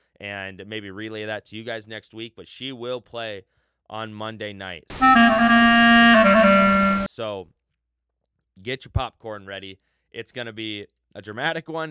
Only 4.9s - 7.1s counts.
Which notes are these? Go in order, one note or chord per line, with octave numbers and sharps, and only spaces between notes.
C4
A#3
A3
A#3
A#3
A3
G3
A3
G3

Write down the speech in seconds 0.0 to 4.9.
and maybe relay that to you guys next week. But she will play on Monday night.